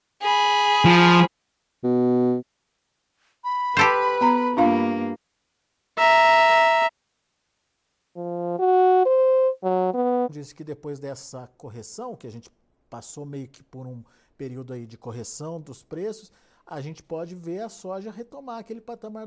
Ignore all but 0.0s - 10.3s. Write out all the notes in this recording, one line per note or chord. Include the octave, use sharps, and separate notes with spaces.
G#4 B5
F3
B2
B5
G4 A4 B4 C5
B3 A#5
G2 A#3 D4 F4 F5
E5 A#5
F3
F#4
C5
F#3
B3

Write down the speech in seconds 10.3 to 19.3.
disse que depois dessa correção, que a gente passou meio que por um período aí de correção dos preços, a gente pode ver a soja retomar aquele patamar